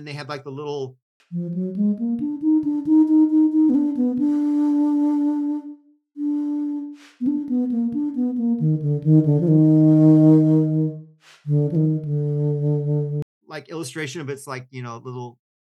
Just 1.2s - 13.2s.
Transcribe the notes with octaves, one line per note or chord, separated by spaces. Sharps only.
F3
F#3
G#3
A#3
D4
D#4
D4
D#4
D#4
D#4
D#4
B3
D4
B3
D4
D4
B3
D4
B3
A#3
D4
B3
A#3
D#3
D3
D#3
D3
F3
D#3
D3
F3
D#3
D3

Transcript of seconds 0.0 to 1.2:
they have like the little